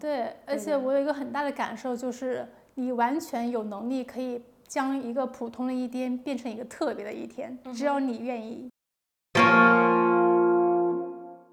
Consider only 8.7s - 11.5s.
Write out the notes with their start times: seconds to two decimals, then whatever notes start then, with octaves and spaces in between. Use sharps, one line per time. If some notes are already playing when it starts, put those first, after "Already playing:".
9.35 F3 A#3 C#4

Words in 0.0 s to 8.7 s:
对，而且我有一个很大的感受，就是你完全有能力可以。将一个普通的一天变成一个特别的一天，只要你愿意。